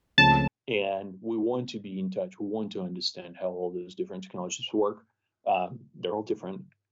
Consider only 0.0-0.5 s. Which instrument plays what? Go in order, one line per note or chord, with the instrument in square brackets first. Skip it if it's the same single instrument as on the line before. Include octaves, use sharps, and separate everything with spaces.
[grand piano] C#2 C#3 F3 A3 C4 [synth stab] A5